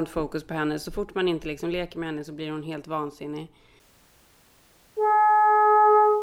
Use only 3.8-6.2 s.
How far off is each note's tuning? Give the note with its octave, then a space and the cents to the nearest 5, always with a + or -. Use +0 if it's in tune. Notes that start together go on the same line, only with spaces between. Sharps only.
G#4 +35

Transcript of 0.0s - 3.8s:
fokus på henne. Så fort man inte liksom leker med henne så blir hon helt vansinnig.